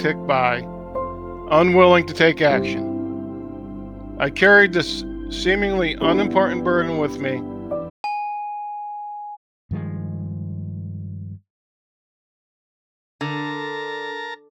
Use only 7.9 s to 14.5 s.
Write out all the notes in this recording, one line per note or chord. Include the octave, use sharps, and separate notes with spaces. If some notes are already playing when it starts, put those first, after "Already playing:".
G#5
G2 D#3 F3 G#3
D3 A#4 A5 A#5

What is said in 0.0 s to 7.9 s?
tick by, unwilling to take action. I carried this seemingly unimportant burden with me,